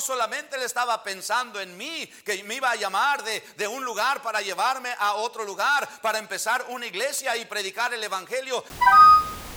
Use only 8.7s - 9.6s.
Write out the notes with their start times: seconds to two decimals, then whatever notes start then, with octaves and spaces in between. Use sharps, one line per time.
8.81 B5
8.87 G5
8.92 D#6